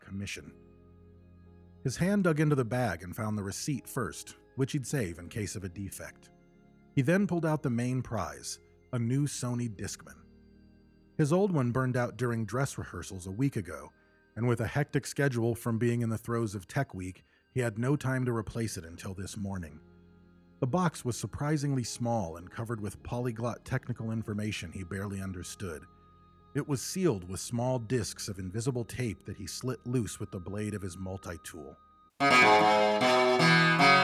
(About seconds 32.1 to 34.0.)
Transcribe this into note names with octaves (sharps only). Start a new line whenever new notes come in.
C#3
B2
G#2
G#2
B2
B2 E3
C#3 F#3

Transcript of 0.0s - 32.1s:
commission. His hand dug into the bag and found the receipt first, which he'd save in case of a defect. He then pulled out the main prize, a new Sony Discman. His old one burned out during dress rehearsals a week ago, and with a hectic schedule from being in the throes of Tech Week, he had no time to replace it until this morning. The box was surprisingly small and covered with polyglot technical information he barely understood. It was sealed with small discs of invisible tape that he slit loose with the blade of his multi tool.